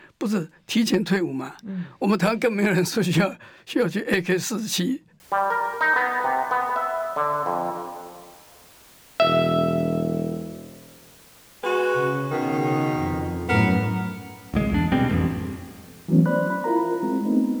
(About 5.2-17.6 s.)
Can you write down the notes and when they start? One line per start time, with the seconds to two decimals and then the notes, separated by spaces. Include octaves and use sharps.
5.32 G3
5.50 A#4
5.81 D#4
5.96 B3
6.24 C3
6.51 B3
6.76 E5
7.16 D3
7.46 F2
9.20 E1 E5
11.63 G#3 F#4 B4
11.92 C#3
12.31 B2 D#3
12.99 F2
13.48 F#2 A2 F#3 B3 A#4 B4
14.54 D1 C2 G#3
14.71 E2 D4
14.92 B2 G3 G#3 C4
15.10 A1 F2
16.08 E3 F#3 A3 B3 C#4
16.26 C5 D5 B5 F#6
16.50 B5
16.64 E4 F4 A#4 A#5
17.03 G#3 C4
17.25 G#3 A3 B3 C4 D#4